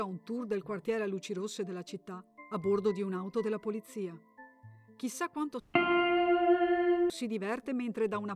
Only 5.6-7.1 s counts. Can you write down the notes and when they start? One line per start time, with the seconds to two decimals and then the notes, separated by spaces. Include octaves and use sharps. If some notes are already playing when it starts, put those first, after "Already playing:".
5.75 F4